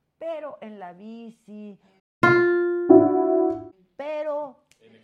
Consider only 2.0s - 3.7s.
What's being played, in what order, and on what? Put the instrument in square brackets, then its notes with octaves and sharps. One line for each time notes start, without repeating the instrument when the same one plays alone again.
[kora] F4
[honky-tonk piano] D4 E4 F#4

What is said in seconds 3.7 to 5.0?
pero